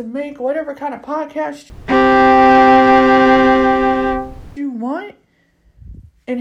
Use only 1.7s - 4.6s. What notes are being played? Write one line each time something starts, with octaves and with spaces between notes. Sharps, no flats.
C4 G4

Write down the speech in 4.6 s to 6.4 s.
you want and